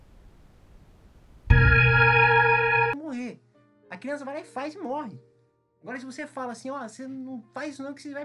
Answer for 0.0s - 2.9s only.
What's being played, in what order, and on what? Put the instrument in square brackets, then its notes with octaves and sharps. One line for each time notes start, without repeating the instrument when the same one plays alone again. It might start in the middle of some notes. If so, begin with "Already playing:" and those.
[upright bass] B2 [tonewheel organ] A#4 G#5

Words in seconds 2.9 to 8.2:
vai morrer. A criança vai lá e faz e morre. Agora se você fala assim, ó, oh, você não faz isso não que você vai